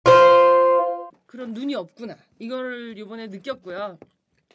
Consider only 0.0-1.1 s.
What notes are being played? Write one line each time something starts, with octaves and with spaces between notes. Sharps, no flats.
F4 C5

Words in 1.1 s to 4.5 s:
그런 눈이 없구나 이거를 이번에 느꼈고요.